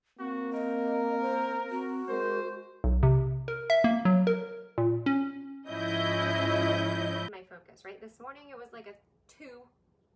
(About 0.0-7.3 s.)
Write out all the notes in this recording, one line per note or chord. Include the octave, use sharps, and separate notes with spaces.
A#3 C4 F#4
A#4 D#5
C5
C4 F#4
G#3 A#4 C5
B1
C3
A#4
E5
A#3
F#3
A#4
A#2
C#4
G#2 F3 C#4 E4 D#5 G6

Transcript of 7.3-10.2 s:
my focus, right? This morning, it was like a two,